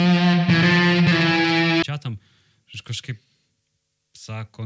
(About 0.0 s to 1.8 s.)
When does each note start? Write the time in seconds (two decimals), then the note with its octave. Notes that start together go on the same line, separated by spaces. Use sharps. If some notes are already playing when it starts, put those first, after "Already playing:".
Already playing: F3
0.50 E3
0.62 F3
1.07 F3
1.11 E3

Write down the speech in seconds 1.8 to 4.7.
čia tam. Ir kažkaip sako,